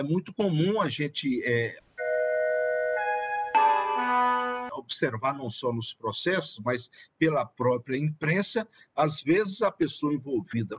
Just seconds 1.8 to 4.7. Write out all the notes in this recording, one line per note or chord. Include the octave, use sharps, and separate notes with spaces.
B4 D#5 F5
G#5
G4 G#4 D5 A5 B5
B3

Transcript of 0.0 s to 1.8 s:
muito comum a gente é,